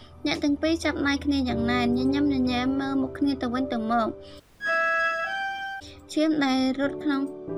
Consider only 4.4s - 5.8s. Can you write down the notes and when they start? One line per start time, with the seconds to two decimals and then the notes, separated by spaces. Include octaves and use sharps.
4.61 E5 G#6
5.27 G5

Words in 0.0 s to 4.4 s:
អ្នកទាំងពីរចាប់ដៃគ្នាយ៉ាងណែនញញឹមញញែមមើលមុខគ្នាទៅវិញទៅមក